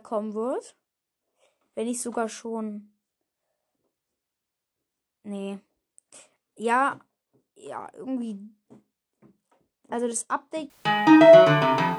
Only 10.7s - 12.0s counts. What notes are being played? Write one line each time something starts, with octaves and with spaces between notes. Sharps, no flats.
G#3
D#4
E5
F#3
D3
C3
F2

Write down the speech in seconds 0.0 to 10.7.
kommen wird. Wenn nicht sogar schon. Nee. Ja, ja, irgendwie. Also das Update